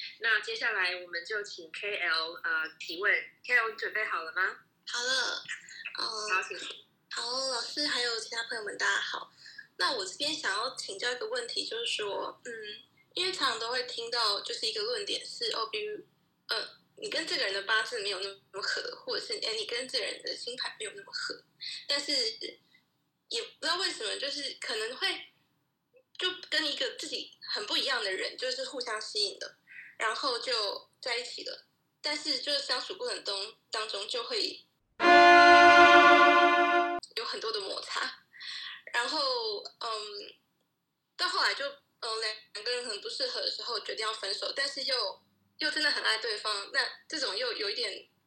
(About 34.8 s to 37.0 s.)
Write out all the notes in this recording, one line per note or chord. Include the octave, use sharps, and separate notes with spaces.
D4 F4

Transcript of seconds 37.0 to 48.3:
有很多的摩擦，然后，嗯，到后来就。嗯，两两个人可能不适合的时候，决定要分手，但是又又真的很爱对方，那这种又有一点